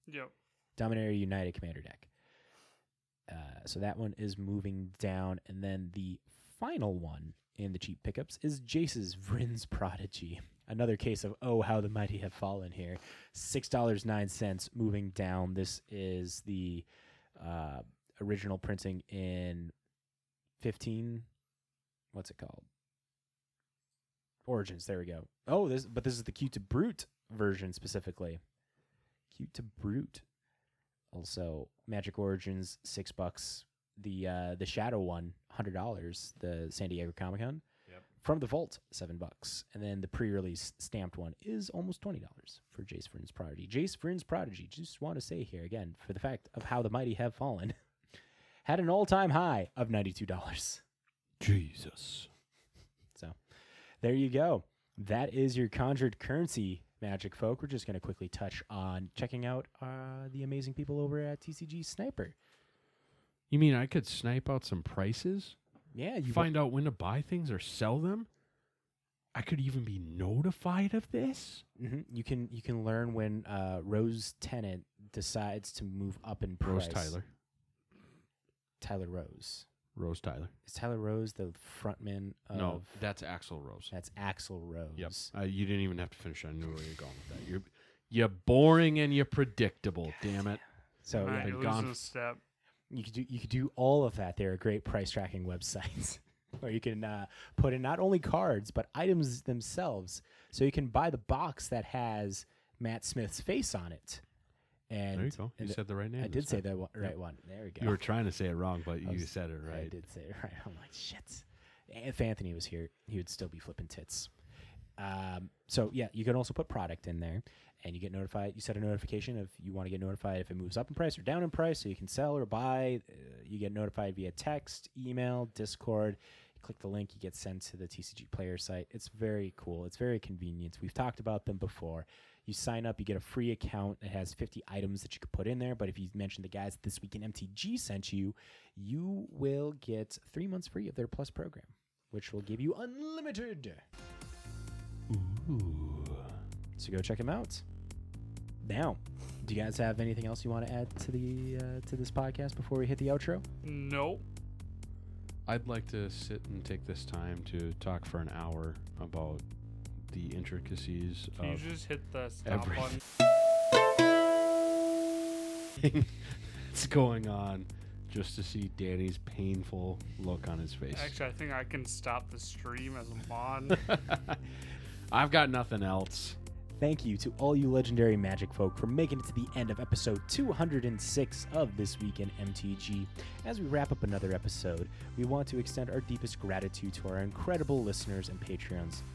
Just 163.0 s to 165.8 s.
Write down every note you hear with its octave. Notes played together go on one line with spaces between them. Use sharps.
E5
A4 B4 C5
E4